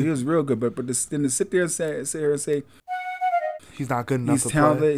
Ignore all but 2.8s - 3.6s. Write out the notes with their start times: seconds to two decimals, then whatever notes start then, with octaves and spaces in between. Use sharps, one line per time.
2.89 F#5
3.20 F#5
3.31 F5
3.41 D#5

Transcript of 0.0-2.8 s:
He was real good. But but to, then to sit there and say, sit here and say